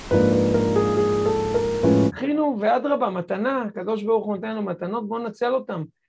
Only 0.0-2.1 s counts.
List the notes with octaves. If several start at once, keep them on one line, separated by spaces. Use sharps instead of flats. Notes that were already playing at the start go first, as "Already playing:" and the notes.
G#2 F3 A#3 D4 B4
B4
A#4
G#4
G#4
A4
A#4
A2 F3 G#3 C#4 B4